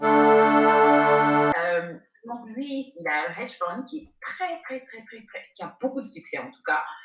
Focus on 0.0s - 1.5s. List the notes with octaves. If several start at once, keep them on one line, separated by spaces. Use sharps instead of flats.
D3 A3 D4 A4